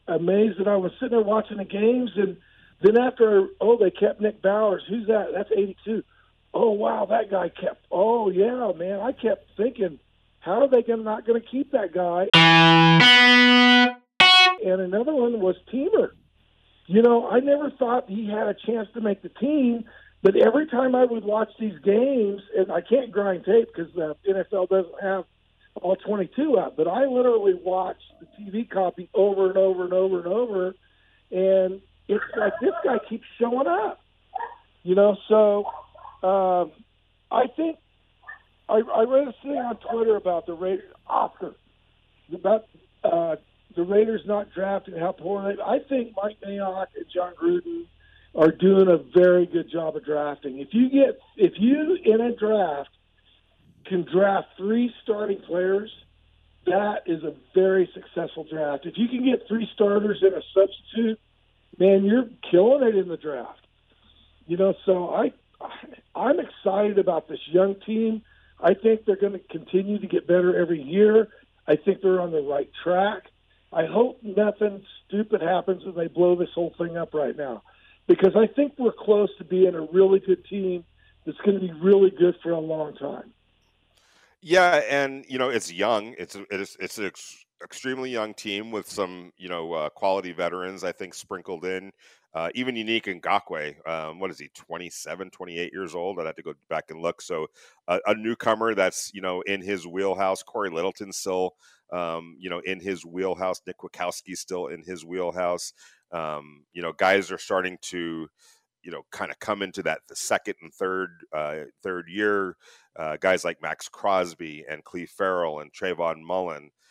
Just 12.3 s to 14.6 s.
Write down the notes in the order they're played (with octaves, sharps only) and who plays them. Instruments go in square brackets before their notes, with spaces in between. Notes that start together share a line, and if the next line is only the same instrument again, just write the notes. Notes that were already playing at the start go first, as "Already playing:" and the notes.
[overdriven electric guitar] E3
B3
F#4